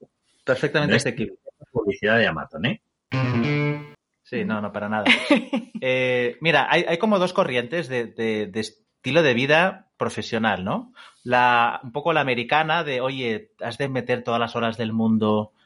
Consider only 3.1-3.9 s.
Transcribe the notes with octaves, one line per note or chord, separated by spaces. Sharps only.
C3
B2
A#2
D3